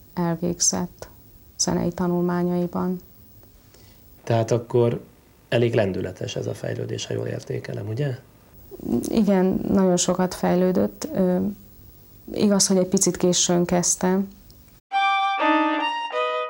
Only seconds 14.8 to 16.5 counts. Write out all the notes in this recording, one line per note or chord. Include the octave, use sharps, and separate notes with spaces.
G5 D6
D4 D#4
A#5
B4 D#5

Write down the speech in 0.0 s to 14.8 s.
elvégzett zenei tanulmányaiban. Tehát akkor elég lendületes ez a fejlődés, ha jól értékelem, ugye? Igen, nagyon sokat fejlődött. Igaz, hogy egy picit későn kezdte,